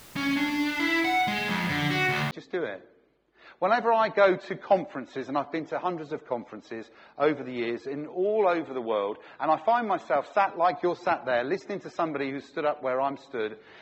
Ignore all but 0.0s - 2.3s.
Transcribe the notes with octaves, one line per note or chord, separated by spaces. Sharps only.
C#4
D4
E4
F#5
G#3
F2
D3
F#4
D2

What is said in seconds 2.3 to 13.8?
just do it. Whenever I go to conferences, and I've been to hundreds of conferences over the years in all over the world, and I find myself sat like you're sat there, listening to somebody who stood up where I'm stood,